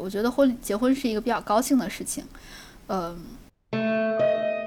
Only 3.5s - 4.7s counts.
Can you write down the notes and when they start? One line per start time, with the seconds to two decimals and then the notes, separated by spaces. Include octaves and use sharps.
3.73 A3
4.19 D#5